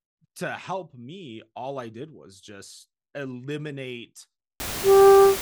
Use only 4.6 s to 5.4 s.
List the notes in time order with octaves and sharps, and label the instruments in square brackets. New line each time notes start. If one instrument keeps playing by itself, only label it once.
[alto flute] G4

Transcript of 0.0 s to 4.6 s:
to help me, all I did was just eliminate